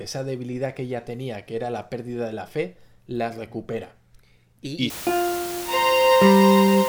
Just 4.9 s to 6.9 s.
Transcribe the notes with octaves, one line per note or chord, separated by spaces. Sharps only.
F4
C5 A#5
G3